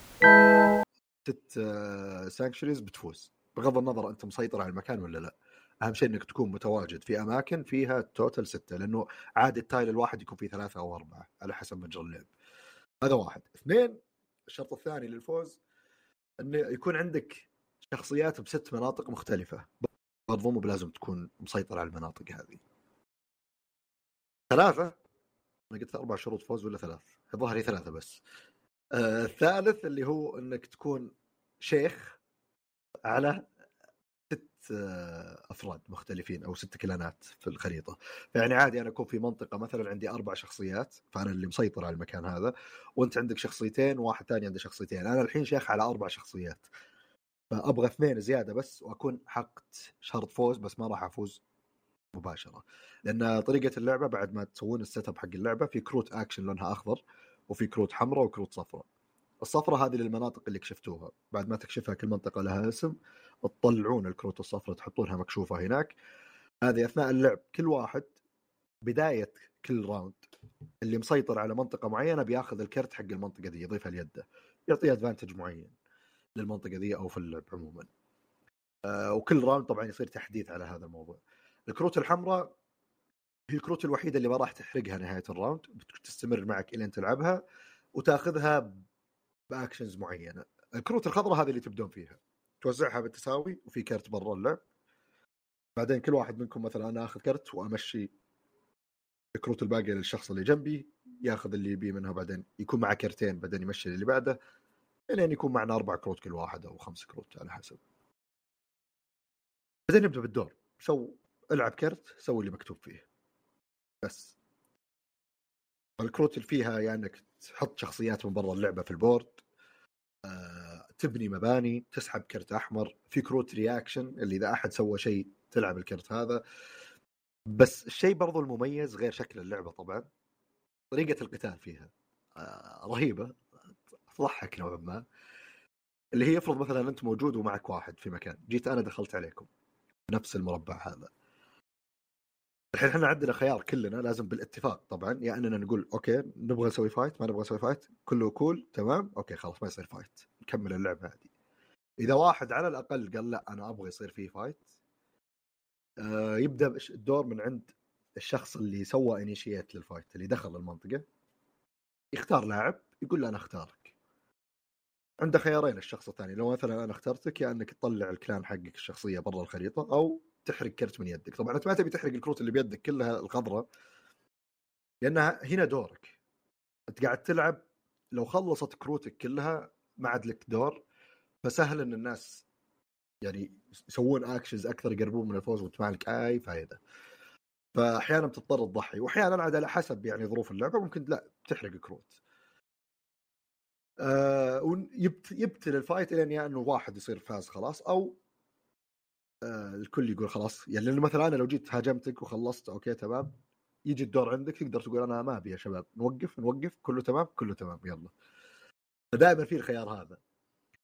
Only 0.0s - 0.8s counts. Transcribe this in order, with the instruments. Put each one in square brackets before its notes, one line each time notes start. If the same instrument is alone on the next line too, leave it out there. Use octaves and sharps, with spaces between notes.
[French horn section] G#3 [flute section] E4 B4 A5 [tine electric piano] G6 B6